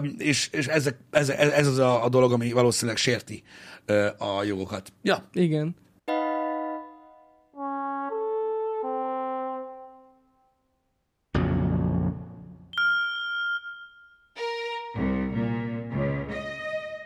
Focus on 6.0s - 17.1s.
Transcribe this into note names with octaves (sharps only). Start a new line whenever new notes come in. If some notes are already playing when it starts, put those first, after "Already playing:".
D#4 B4 D#5 F5 F#5 B5
C#4
A4
C4
A#1 F2 C#3 F#3
F6 G7
A#4
C2
A#2
C#2
D#5